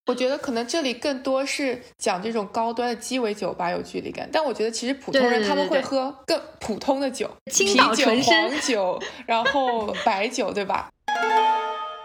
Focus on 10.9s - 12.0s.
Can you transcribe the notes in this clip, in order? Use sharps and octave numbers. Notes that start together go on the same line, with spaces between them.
G#5
F5
A4
A5
D#5